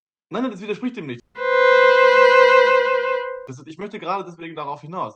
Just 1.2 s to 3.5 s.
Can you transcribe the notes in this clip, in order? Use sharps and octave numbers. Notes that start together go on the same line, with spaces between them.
B4 C5